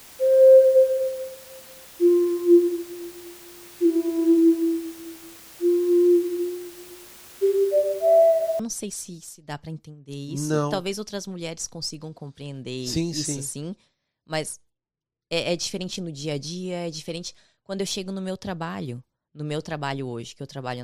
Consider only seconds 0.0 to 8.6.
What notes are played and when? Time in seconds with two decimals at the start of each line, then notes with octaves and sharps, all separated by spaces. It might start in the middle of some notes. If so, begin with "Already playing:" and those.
0.20 C5
2.00 F4
3.81 F4
3.85 E4
5.61 F4
7.41 G4
7.72 D5
8.01 E5